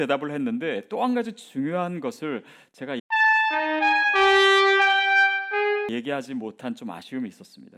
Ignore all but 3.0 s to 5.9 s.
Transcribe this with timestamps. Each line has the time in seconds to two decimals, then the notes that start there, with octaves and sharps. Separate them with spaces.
3.11 A5
3.51 D#4
3.81 G#5
4.15 G4
4.80 G5
5.52 G#4